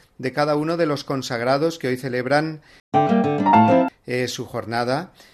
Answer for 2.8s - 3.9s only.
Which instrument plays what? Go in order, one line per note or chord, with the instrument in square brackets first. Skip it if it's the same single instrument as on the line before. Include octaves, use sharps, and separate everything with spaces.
[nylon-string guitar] D3 [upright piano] E5 G5
[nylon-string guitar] G3 A#3
D3
G3 D4
[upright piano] A#5
[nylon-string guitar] A2 [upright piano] F5 A5
[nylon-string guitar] F3 C4 E4